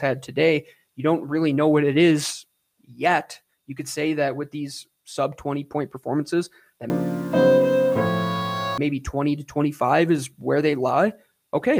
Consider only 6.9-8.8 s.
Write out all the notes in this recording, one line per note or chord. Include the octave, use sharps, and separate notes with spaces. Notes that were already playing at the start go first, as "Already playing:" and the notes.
Already playing: C#3 F3 A#3 D4 F4
C#3 F#3 B3 D#4 C5
C5
A2 F3 A3 C#5